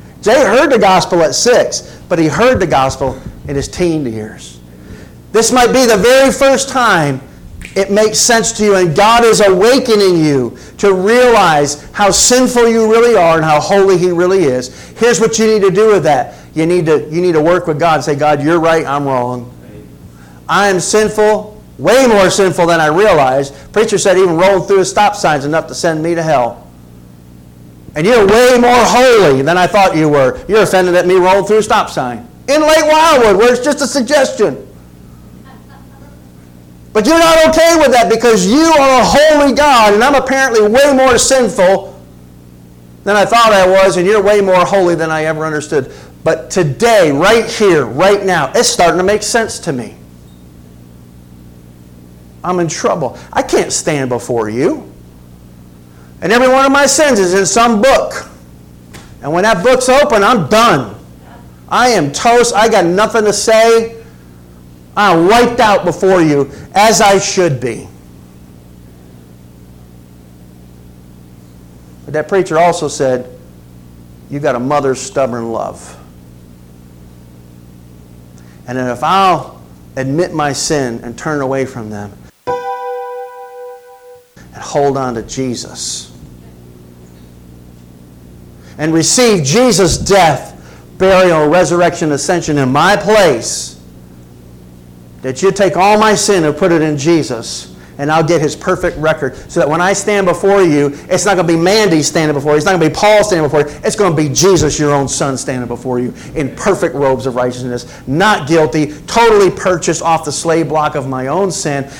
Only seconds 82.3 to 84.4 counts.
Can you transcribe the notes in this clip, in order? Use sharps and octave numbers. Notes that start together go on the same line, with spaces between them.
B4 G5